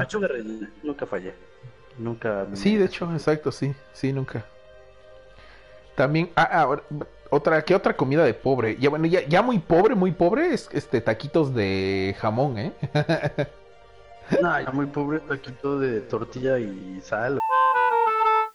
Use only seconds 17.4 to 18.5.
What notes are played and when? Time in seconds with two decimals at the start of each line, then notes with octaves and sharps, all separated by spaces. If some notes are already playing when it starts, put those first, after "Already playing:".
Already playing: A5
17.51 C5
17.74 B4
17.91 A#4
18.06 A4
18.24 A4
18.34 A#5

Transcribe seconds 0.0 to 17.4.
Pechuga rellena, nunca fallé. Nunca. me- Sí, de hecho, exacto, sí, sí, nunca. También, ah, ah, ahora, otra, ¿qué otra comida de pobre? Ya bueno, ya, ya muy pobre, muy pobre es este taquitos de jamón, ¿eh? No, ya muy pobre taquito de tortilla y sal.